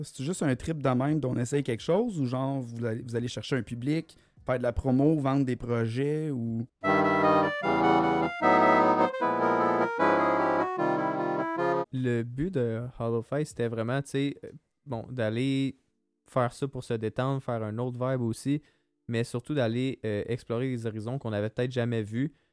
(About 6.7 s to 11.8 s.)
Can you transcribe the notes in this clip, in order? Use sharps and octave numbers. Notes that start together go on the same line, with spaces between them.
G2 D#3 G3 E5
E5
D#5
D5
E2 C#3 E3 G3 F5
F#5
F#5
F5
A2 F#3 B3 D#4 E5
E5
C5
C5
A#2 F3 G#3 B3 E4 B4
A#4
A4
A#4
G#2 F3 G#3 C#4 E4 B4
G#4
G4
F#4
C3 D#3 G3 F4
E4
F4
E4
C#3 F3 F4